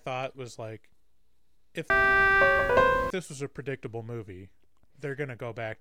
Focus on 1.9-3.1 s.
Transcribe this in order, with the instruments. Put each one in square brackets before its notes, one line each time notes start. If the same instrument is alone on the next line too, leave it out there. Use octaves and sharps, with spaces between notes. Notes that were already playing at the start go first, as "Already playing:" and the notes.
Already playing: [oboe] G4 [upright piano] E5
[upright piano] C#5
C#5
B4
C5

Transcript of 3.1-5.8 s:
this was a predictable movie, they're gonna go back